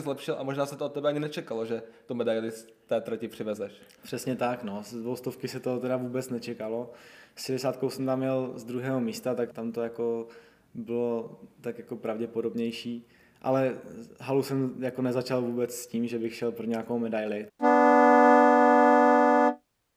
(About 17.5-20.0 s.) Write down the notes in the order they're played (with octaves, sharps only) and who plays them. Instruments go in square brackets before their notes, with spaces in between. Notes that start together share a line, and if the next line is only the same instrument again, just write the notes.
[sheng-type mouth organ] B3 D4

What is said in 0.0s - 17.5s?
zlepšil a možná se to od tebe ani nečekalo, že tu medaili z té trati přivezeš. Přesně tak, no. Z dvoustovky se to teda vůbec nečekalo. S 60 jsem tam měl z druhého místa, tak tam to jako bylo tak jako pravděpodobnější. Ale halu jsem jako nezačal vůbec s tím, že bych šel pro nějakou medaili,